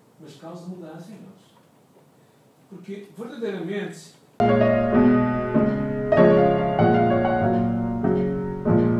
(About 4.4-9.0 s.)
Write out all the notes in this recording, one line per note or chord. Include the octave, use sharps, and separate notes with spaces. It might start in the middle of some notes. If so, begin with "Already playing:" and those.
Already playing: A#2 G#3 F5
C#5
D#5
B2 G#3
C#3 G#3
D#5
C#3 F3 G#3 C#5
F5
F5
A#2 F3 G#3 F#5
F5
C#5
F#5
A#2 F#3 F5
C#3 F#3
A#2 F3 G#3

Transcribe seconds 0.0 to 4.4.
mas causa mudança em nós. Porque, verdadeiramente,